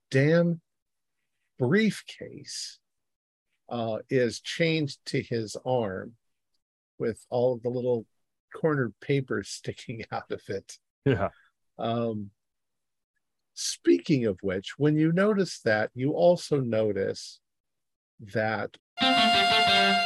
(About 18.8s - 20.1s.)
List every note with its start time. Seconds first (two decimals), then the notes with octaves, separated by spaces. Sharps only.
19.01 C4 F5
19.18 A3
19.35 G3
19.51 A3
19.68 G3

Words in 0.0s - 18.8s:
damn briefcase uh, is chained to his arm with all of the little cornered papers sticking out of it. Yeah. Um, speaking of which, when you notice that, you also notice that